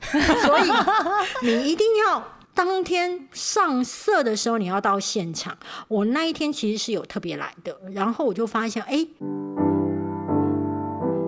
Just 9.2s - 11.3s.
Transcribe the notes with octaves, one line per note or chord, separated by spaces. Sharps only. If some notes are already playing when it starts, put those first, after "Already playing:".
Already playing: D3 G3 B3
G2 E3 G3 D4
G2 D3 A3 E4
E3 G3 B3 G4